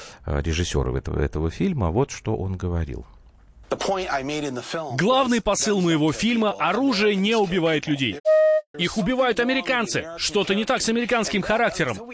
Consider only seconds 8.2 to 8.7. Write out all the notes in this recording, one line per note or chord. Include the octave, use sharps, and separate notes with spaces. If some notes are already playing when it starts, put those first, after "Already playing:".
D#5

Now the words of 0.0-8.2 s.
э, режиссера этого, этого фильма, вот что он говорил. Главный посыл моего фильма– оружие не убивает людей.